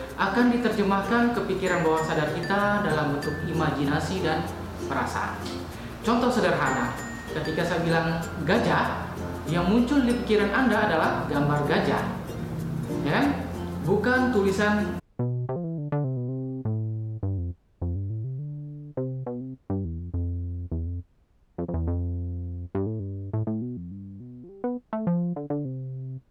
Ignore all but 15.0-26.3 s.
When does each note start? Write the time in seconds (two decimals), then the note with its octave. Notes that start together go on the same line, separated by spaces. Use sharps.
15.19 B2
15.49 C3
15.56 F3
15.64 E3
15.78 D3
15.92 D3
16.04 C3
16.17 B2
16.29 C3
16.65 A2
17.23 G2
17.38 F2
17.82 F2
17.95 G2
18.10 A2
18.24 C3
18.39 D3
18.97 C3
19.26 B2
19.41 C3
19.70 G2
19.85 E2
19.99 F2
20.14 F2
20.72 E2
20.87 F2
21.58 F2
21.68 F2
21.74 E2
21.87 F2
22.75 G2
22.86 A2
23.00 G2
23.33 A2
23.47 A2
23.62 B2
23.77 F2
23.91 G2
24.20 B2
24.44 F3
24.49 G3
24.64 B3
24.93 A3
25.07 F3
25.36 D3
25.50 D3
25.65 C3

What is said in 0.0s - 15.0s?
akan diterjemahkan ke pikiran bawah sadar kita dalam bentuk imajinasi dan perasaan. Contoh sederhana, ketika saya bilang gajah, yang muncul di pikiran Anda adalah gambar gajah. Ya kan? Bukan tulisan